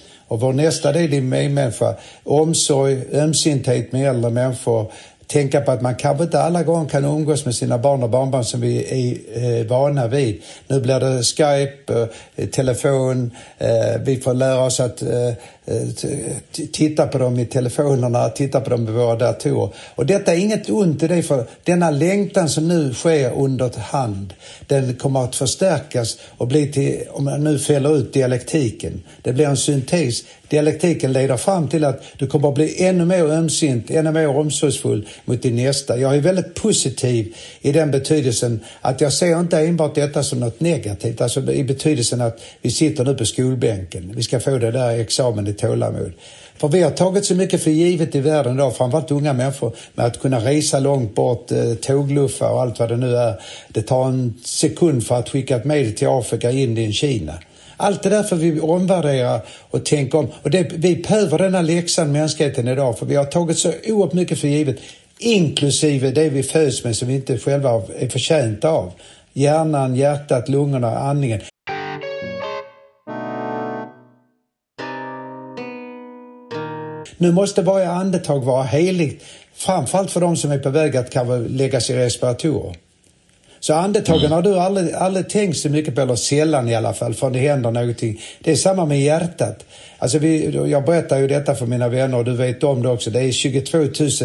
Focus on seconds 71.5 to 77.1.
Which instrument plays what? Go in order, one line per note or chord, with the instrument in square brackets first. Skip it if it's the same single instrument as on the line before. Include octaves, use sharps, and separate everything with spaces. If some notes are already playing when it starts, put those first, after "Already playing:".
[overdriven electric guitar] D3 G5 [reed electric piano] G4 A4
[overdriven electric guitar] C#5
[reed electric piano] F#2 A#2
[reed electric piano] G#4 D#5 A5 [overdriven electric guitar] C#5 C6
[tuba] B2 [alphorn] D3 [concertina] A3 [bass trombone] D#4
[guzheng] C3 D#4 B4 D5 G#5
B3
A#2 D#3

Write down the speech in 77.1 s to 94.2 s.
Nu måste varje andetag vara heligt Framförallt för de som är på väg att kanske läggas i respiratorer. Så andetagen mm. har du aldrig, aldrig tänkt så mycket på, eller sällan i alla fall, för det händer någonting. Det är samma med hjärtat. Alltså vi, jag berättar ju detta för mina vänner och du vet om det också. Det är 22 000